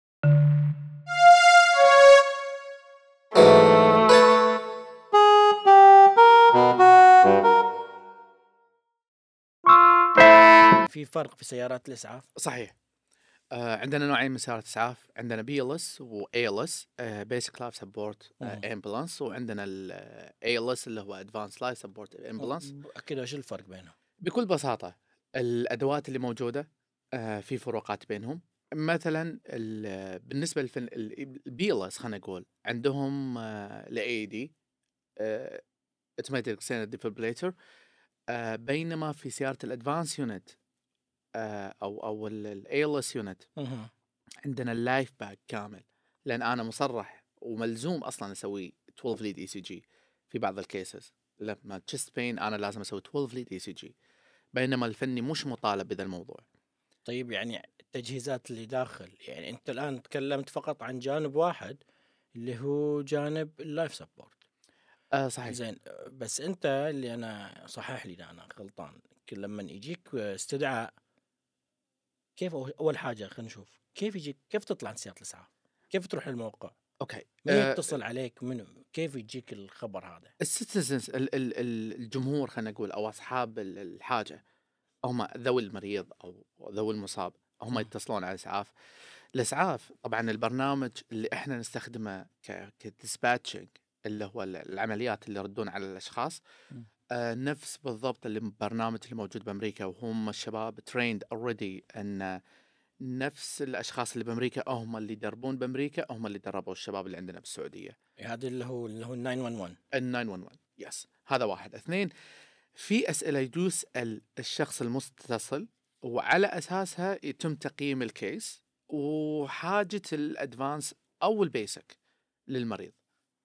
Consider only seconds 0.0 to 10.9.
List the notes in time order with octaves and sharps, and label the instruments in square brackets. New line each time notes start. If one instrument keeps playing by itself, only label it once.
[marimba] D3
[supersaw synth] F5
C#5
[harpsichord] G#2 E3 F#3 [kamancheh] A3
[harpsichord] B4 C#5 A5
[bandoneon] G#4
G4
A#4
B2
F#4
G2
A#4
[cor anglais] F4 [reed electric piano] C#6 E6
[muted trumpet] A3 [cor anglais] E4 [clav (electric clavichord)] C5 E5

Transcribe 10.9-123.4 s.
في فرق في سيارات الإسعاف؟ صحيح آه عندنا نوعين من سيارات إسعاف عندنا BLS و ALS basic life support مم. ambulance وعندنا ال ALS اللي هو advance life support ambulance كذا شو الفرق بينهم؟ بكل بساطة الأدوات اللي موجودة آه في فروقات بينهم. مثلا ال- بالنسبة للفن ال BLS خلينا نقول عندهم ال AED automatic defibrillator بينما في سيارة ال advance unit أو أو ال ALS unit. عندنا ال Lifepak كامل. لأن أنا مصرح وملزوم أصلا أسوي 12 lead ECG في بعض ال cases لما chest pain أنا لازم أسوي 12 lead ECG بينما الفني مش مطالب بهذا الموضوع طيب يعني التجهيزات اللي داخل يعني أنت الآن تكلمت فقط عن جانب واحد اللي هو جانب ال life support آه صحيح زين بس أنت اللي أنا صحح لي أنا غلطان لما يجيك استدعاء كيف أول حاجة خلينا نشوف كيف يجيك كيف تطلع عن سيارة الإسعاف؟ كيف تروح الموقع؟ okay من آه يتصل عليك من كيف يجيك الخبر هذا؟ ال citizens ال- ال- ال- الجمهور خلينا نقول أو أصحاب ال- الحاجة هم ذوي المريض أو ذوي المصاب هم يتصلون على الاسعاف الإسعاف طبعا البرنامج اللي إحنا نستخدمه ك dispatching اللي هو ال- العمليات اللي يردون على الأشخاص. آه نفس بالضبط البرنامج اللي موجود بأمريكا وهم الشباب trained already إن نفس الأشخاص اللي بأمريكا هم اللي يدربون بأمريكا هم اللي دربوا الشباب اللي عندنا بالسعودية. هذا اللي هو اللي هو ال 911 ال 911 yes هذا واحد. اثنين في أسئلة يسال الشخص المتصل وعلى أساسها يتم تقييم ال case وحاجة ال advance أو ال basic للمريض.